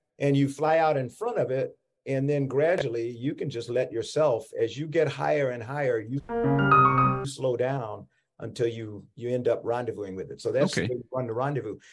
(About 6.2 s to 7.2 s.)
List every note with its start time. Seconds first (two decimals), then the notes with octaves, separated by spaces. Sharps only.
6.29 A#3
6.44 C#3
6.58 G3 F6
6.71 C3 D#6
6.85 C3 C#6
6.98 D#6
7.03 G3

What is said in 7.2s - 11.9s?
slow down until you you end up rendezvousing with it. So that's okay. run the rendezvous.